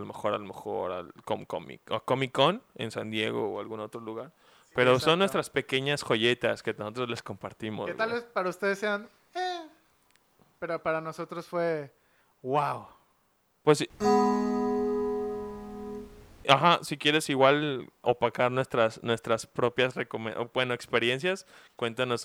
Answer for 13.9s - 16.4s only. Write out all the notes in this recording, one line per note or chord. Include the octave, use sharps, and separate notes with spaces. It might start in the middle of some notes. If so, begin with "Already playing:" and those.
G#3 B3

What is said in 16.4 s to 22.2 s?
ajá, si quieres igual opacar nuestras, nuestras propias, bueno, experiencias, cuéntanos